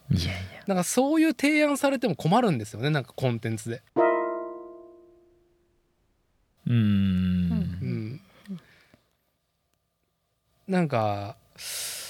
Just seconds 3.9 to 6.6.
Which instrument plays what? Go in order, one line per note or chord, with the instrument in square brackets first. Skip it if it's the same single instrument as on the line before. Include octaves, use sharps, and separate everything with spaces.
[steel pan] E4 F4 A#4 D#5 E5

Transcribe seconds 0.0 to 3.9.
いやいやなんかそういう提案されても困るんですよね。なんかコンテンツで。